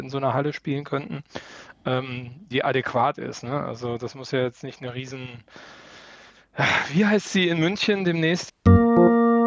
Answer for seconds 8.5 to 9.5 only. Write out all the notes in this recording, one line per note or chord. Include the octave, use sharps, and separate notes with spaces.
F#2 A#3
F3